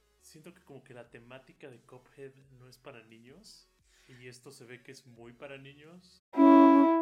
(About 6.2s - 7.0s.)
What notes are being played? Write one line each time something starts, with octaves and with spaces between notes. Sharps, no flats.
C#4 E4